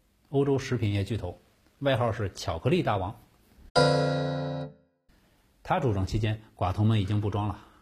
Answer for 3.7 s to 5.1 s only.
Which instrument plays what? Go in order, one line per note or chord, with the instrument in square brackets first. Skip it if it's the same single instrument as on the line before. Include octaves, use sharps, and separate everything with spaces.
[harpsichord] F2 D3 B4 F5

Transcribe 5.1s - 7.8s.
他主政期间，寡头们已经不装了，